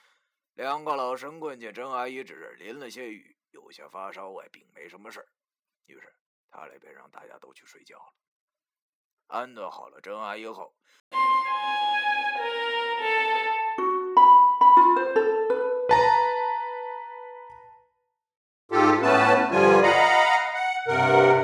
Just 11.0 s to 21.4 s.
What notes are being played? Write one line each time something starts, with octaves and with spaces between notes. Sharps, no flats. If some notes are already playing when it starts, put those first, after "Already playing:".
C6
G#5
A#4
A4
F#4
B5
B5
F4
C5
A4
B4
B4 A5 A#5
G#2 F4 G4 A4
A2 A3 B3 C#4 B4 A5
G2 D3 F3 G3 F4 G#5
D#5 F5 F#5 A#5 B5
F#5
G2 C3 A#4 F#5